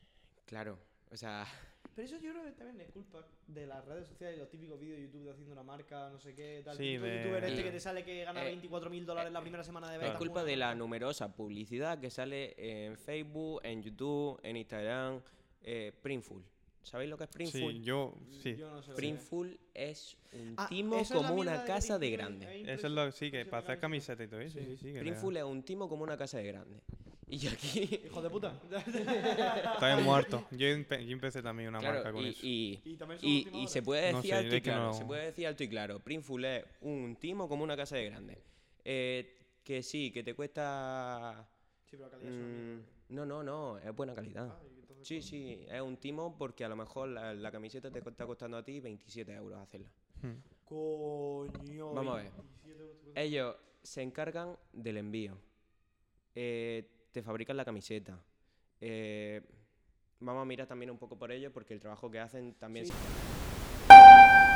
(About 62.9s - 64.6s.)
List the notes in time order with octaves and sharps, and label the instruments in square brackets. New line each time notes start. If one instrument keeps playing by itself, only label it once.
[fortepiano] G5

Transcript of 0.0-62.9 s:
Claro, o sea, Pero eso yo creo que también es culpa de las redes sociales y los típicos vídeos de YouTube de haciendo una marca, no sé qué, tal. Sí, de- youtuber este que te sale que gana Eh, 24 mil dólares la primera semana de venta. Es culpa de la numerosa publicidad que sale en Facebook, en YouTube, en Instagram, eh, Printful. ¿Sabéis lo que es Printful? Sí, yo. Sí. Yo no sé lo que es. Printful es un Ah, timo como una de casa de grande. Eso es lo que sí, que para hacer camiseta. y todo eso. Sí, sí, sí, que Printful es un timo como una casa de grande. Y aquí. Hijo de puta. Estás muerto. Yo, empe- yo empecé también una marca con y, eso. y, Y se puede No decir sé, alto y es que claro. no- Se puede decir alto y claro. Printful es un timo como una casa de grande. Eh, que sí, que te cuesta. Sí, pero la calidad es una mierda. mm, no, no, no, es buena calidad. Ah, entonces, Sí, sí, es un timo porque a lo mejor la, la camiseta te está costando a ti 27 euros hacerla. Hmm. Coño. Vamos a ver. 27 euros te cuesta. Ellos se encargan del envío. Eh, te fabrican la camiseta. Eh, vamos a mirar también un poco por ellos porque el trabajo que hacen también Sí,